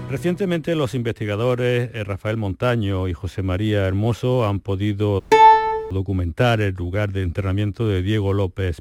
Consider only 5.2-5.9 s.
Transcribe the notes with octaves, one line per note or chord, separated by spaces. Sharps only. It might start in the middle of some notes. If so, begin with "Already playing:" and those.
A4